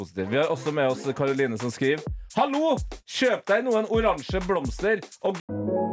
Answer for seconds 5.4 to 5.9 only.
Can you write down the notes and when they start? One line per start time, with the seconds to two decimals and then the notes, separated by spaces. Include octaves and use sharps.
5.49 G#2 B4
5.59 B4
5.67 F#3 A3 C#5
5.76 G#5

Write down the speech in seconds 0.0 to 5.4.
positiv. Vi har også med oss Karoline som skriver Hallo! Kjøp deg noen oransje blomster og